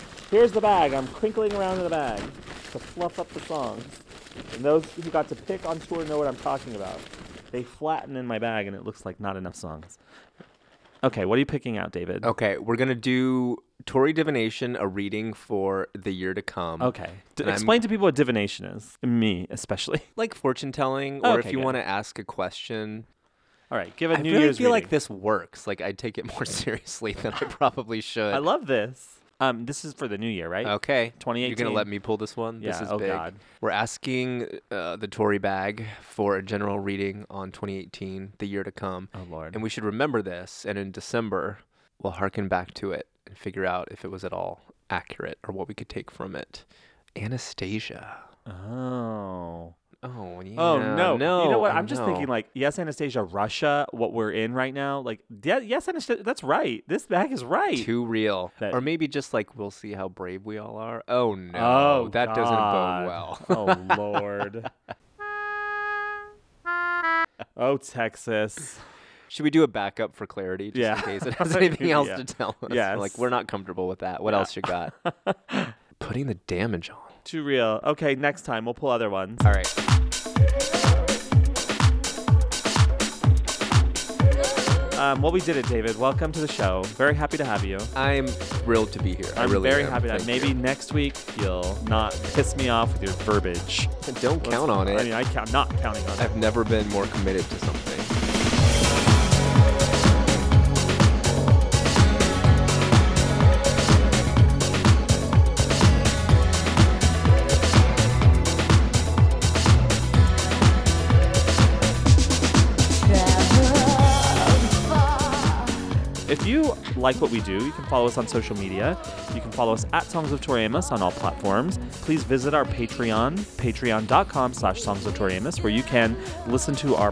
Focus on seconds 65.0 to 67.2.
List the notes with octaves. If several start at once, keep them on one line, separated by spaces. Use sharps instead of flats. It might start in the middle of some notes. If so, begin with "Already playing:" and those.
G#4
F4
E4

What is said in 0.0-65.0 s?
here's the bag. I'm crinkling around in the bag to fluff up the songs. And those who got to pick on tour know what I'm talking about. They flatten in my bag and it looks like not enough songs. Okay, what are you picking out, David? Okay, we're gonna do Tori divination, a reading for the year to come. Okay. D- And I'm- explain to people what divination is. Me, especially. like fortune telling, or Okay, if you want to ask a question. All right, give a I New really Year's feel like this works. Like I take it more seriously than I probably should. I love this. Um, this is for the new year, right? Okay, 2018. You're gonna let me pull this one? This Yeah, is oh big. God. We're asking uh, the Tori bag for a general reading on 2018, the year to come. Oh Lord. And we should remember this. And in December, we'll harken back to it and figure out if it was at all accurate or what we could take from it. Anastasia. Oh. Oh, oh yeah. Oh no! no! You know what? I I'm just know. thinking like, yes, Anastasia, Russia, what we're in right now. Like, yeah, yes, Anastasia, that's right. This bag is right. Too real. That- or maybe just like we'll see how brave we all are. Oh no. oh, that doesn't God. bode well. oh Lord.